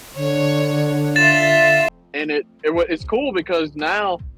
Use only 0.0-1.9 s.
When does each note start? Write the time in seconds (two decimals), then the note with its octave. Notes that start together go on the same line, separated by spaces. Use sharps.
0.16 D3 C#5
1.16 F4 E5 A6 E7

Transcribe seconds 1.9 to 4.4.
and it, it it's cool because now